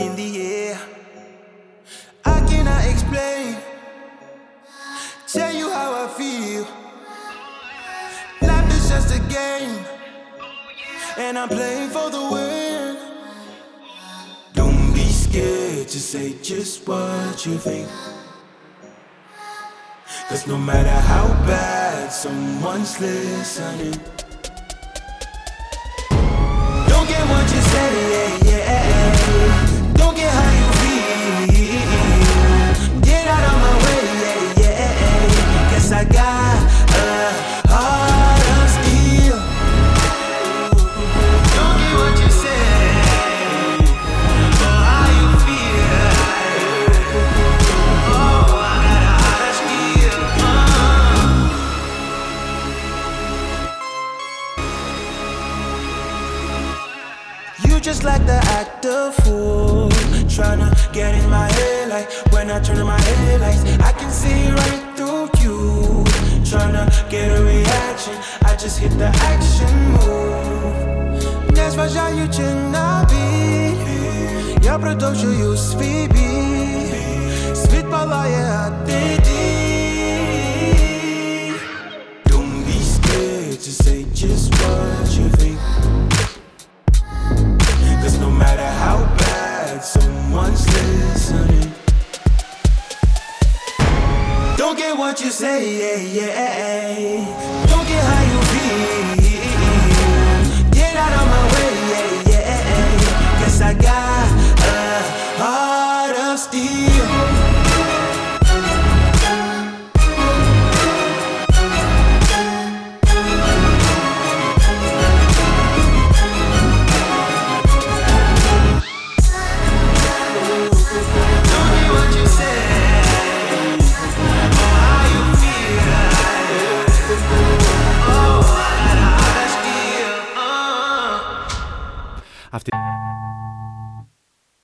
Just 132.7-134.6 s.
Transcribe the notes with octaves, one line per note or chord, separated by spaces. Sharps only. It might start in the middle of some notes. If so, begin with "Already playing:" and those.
C#2 A2 G5 A5 C#6 A6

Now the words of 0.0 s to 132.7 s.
in the air. I cannot explain, tell you how I feel. Life is just a game, and I'm playing for the win. Don't be scared to say just what you think. Cause no matter how bad someone's listening, don't get what you say, yeah, yeah. Don't get how you feel. Get out of my way, yeah, yeah. Guess I got. act a fool. Tryna get in my head like when I turn on my headlights, I can see right through you. Tryna get a reaction, I just hit the action move. Не зважаючи на біль, я продовжую свій біль. Світ палає, а ти дій. Don't be scared to say just what you think matter how bad someone's listening. Don't get what you say, yeah, yeah. Don't get high. Αυτή